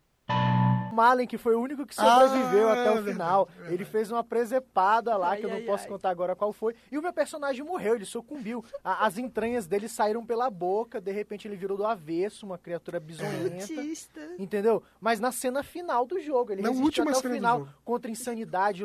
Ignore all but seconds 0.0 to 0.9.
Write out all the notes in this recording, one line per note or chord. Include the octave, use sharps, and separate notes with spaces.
B1 D5 A5 B5